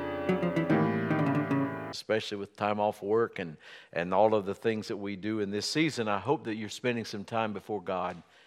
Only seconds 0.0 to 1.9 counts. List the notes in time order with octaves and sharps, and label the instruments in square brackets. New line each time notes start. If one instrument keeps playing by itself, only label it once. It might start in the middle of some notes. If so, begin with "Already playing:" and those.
Already playing: [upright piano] F2 C#3 D4
[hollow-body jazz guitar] F#3
F3
E3
[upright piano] A2 E3 G3 A#3 [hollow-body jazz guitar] D#3
[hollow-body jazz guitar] D#3
D3
C#3
D3
C#3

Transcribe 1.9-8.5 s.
especially with time off work and, and all of the things that we do in this season. I hope that you're spending some time before God